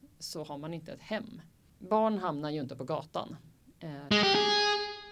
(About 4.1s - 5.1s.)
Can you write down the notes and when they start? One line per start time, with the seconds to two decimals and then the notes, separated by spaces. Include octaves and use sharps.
4.11 G#3
4.23 G4
4.35 G#4